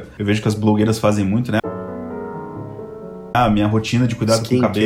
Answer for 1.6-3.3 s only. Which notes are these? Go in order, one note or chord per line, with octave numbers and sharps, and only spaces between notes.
F#2 A4
B3
G#3 A#4
D#3
C#2
A3
F#3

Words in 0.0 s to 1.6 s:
Eu vejo que as blogueiras fazem muito, né?